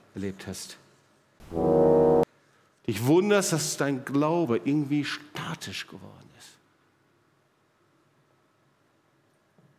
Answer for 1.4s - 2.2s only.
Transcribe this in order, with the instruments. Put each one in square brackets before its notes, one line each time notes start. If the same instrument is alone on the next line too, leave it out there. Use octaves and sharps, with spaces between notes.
[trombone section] E2 D#3 F#3